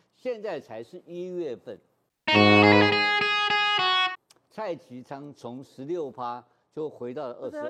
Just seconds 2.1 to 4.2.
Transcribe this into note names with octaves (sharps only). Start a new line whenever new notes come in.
D#4
G#2 F#4
G#4
B4
G#4
G#4
G#4
G#4
F#4